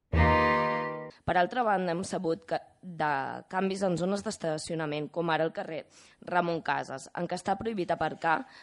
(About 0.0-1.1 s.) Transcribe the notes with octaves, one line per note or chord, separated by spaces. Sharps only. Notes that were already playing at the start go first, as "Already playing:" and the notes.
E2 D#3 A#3 D#4 F4 G4 B4